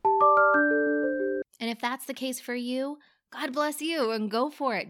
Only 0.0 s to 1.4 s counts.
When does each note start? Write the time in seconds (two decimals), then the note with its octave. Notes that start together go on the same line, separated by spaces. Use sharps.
0.05 G4 A5
0.21 D5 D6
0.37 D5 F6
0.54 D4 G6
0.71 A4
0.87 D4
1.03 C5
1.20 G4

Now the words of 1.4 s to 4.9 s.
And if that's the case for you, God bless you and go for it.